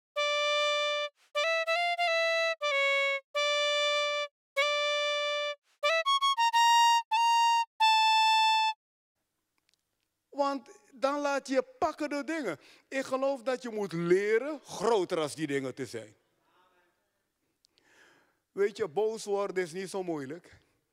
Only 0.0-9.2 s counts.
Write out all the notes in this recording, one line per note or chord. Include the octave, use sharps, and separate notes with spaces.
D5
D5
E5
E5
F5
F5
E5
D5
C#5
D5
C#5
D5
D5
E5
C#6
C#6
A#5
A#5
A5
A#5
A5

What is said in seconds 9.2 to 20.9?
Want dan laat je pakken door dingen. Ik geloof dat je moet leren groter als die dingen te zijn. Weet je, boos worden is niet zo moeilijk.